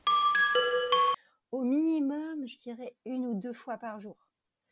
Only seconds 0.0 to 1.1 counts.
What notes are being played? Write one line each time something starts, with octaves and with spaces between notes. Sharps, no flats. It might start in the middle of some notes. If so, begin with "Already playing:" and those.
D6
G#6
B4
C#6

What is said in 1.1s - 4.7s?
au minimum, je dirais une ou deux fois par jour.